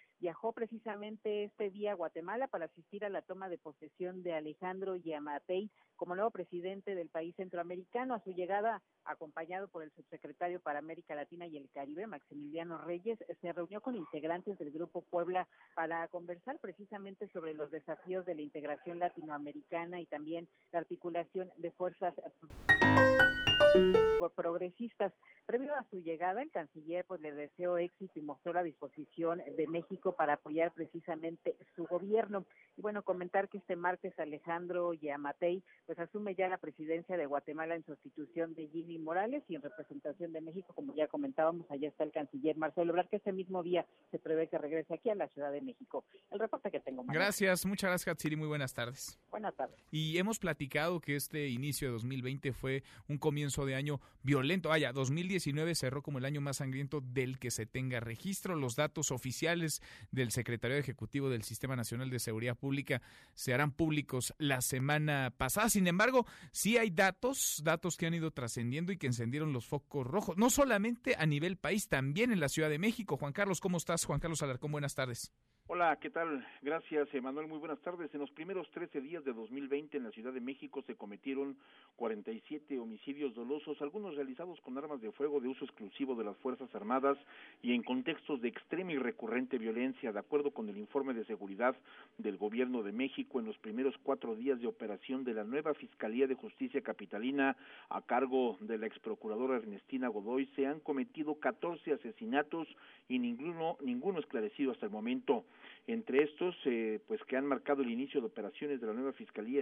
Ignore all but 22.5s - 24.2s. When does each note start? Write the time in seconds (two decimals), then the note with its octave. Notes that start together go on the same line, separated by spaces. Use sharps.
22.69 A#6
22.82 G#1
22.97 C5
23.19 F#6
23.47 F7
23.60 D5
23.75 F#3
23.94 A4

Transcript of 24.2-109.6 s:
progresistas. Previo a su llegada, el canciller pues le deseó éxito y mostró la disposición de México para apoyar precisamente su gobierno. Y bueno, comentar que este martes Alejandro Yamatei pues asume ya la presidencia de Guatemala en sustitución de Jimmy Morales y en representación de México, como ya comentábamos, allá está el canciller Marcelo Ebrard, que este mismo día se prevé que regrese aquí a la Ciudad de México. El reporte que tengo. Gracias, muchas gracias, Hatsiri. Muy buenas tardes. Buenas tardes. Y hemos platicado que este inicio de 2020 fue un comienzo de año violento. Vaya, 2019 cerró como el año más sangriento del que se tenga registro. Los datos oficiales del secretario ejecutivo del Sistema Nacional de Seguridad Pública se harán públicos la semana pasada. Sin embargo, sí hay datos, datos que han ido trascendiendo y que encendieron los focos rojos, no solamente a nivel país, también en la Ciudad de México. Juan Carlos, ¿cómo estás? Juan Carlos Alarcón, buenas tardes. Hola, ¿qué tal? Gracias, Emanuel. Muy buenas tardes. En los primeros 13 días de 2020 en la Ciudad de México se cometieron 47 homicidios dolosos, algunos realizados con armas de fuego de uso exclusivo de las Fuerzas Armadas y en contextos de extrema y recurrente violencia. De acuerdo con el informe de seguridad del Gobierno de México, en los primeros cuatro días de operación de la nueva Fiscalía de Justicia Capitalina a cargo de la exprocuradora Ernestina Godoy, se han cometido 14 asesinatos y ninguno, ninguno esclarecido hasta el momento. Entre estos, eh, pues que han marcado el inicio de operaciones de la nueva Fiscalía